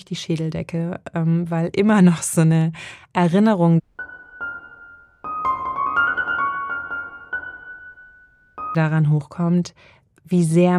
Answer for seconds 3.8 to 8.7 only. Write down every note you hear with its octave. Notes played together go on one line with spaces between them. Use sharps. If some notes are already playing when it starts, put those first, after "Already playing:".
F#6
F6
D#6
C6
C6
C#6
D#6
F6
F#6
F#6
F6
C#6
F6
F6
F#6
D#6